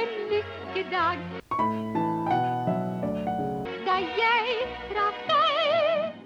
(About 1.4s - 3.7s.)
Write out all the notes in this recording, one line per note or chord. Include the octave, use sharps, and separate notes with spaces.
C#6
A2 B5
E3 A5
G5
B2 F#5
F#3 E5
D2 D5
F#5
C#3